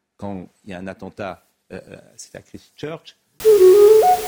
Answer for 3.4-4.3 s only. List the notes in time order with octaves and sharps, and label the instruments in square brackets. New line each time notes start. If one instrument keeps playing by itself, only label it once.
[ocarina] A4
G#4
F#4
G#4
A4
F#5